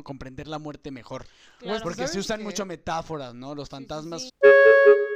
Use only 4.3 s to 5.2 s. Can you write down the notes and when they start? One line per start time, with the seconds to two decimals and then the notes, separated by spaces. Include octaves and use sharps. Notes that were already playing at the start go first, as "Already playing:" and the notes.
4.43 G#4 C#5
4.65 A4
4.85 G#4